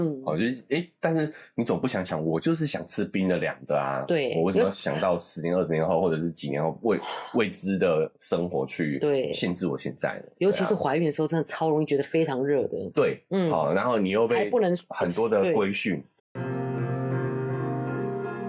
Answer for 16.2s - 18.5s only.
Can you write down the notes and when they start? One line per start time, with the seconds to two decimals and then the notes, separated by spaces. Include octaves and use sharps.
16.35 C3 F3 A#3
16.73 C3 F3 A#3
17.10 C3 D#3 A#3 F4
17.49 C3 D#3 A#3 F4
17.86 G3 A#3 F4 G#4
18.24 G3 A#3 F4 G#4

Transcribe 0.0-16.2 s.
嗯，哦，就是诶，但是你总不想想，我就是想吃冰的凉的啊。对，我为什么要想到十年、二十年后，或者是几年后未未知的生活去对。限制我现在的？尤其是怀孕的时候，真的超容易觉得非常热的。对，嗯，好，然后你又被不能很多的规训。